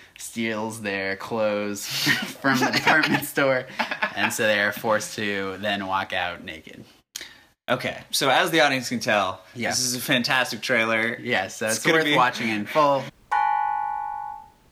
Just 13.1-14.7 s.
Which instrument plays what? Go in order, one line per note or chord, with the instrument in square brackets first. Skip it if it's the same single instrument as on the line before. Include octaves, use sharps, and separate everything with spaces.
[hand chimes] G#5 A5 B5 C#6 F#6 A#6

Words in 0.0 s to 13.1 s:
steals their clothes from the department store, and so they are forced to then walk out naked. Okay, so as the audience can tell, Yeah. this is a fantastic trailer. Yes, so It's it's, worth be- watching in full.